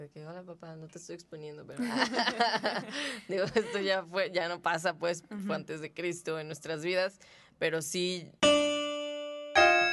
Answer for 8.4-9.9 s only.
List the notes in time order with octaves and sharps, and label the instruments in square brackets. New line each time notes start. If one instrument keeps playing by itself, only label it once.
[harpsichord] D4
[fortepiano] F4 D#5 G5 [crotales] G#6 C#7 E7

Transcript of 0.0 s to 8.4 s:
que hola papá, no te estoy exponiendo, pero digo, esto ya fue, ya no pasa, pues, fue antes de Cristo en nuestras vidas, pero sí,